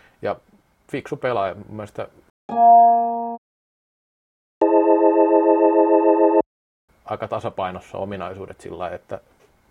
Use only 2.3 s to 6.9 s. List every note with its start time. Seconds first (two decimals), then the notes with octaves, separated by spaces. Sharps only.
2.49 A#3 G#5
4.61 E4 G#4 C5 D#5 A5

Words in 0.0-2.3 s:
ja fiksu pelaaja, mun mielestä